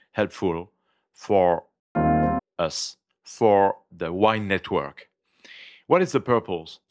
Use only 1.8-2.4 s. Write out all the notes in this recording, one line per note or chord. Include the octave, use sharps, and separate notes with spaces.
D#2 D#3 G3 C4 F4
G3 C4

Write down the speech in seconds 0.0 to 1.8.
helpful for